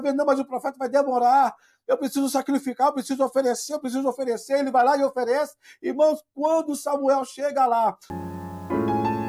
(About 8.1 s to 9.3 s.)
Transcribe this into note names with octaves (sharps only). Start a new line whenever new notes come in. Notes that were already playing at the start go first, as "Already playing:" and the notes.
Already playing: F#2 F3 G#3 C#4 F4 G#5 A5
A2 G#3 C#4 F4 B5
G#5
A5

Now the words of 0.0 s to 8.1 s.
ver, não, mas o profeta vai demorar eu preciso sacrificar, eu preciso oferecer, eu preciso oferecer. Ele vai lá e oferece. Irmãos, quando Samuel chega lá,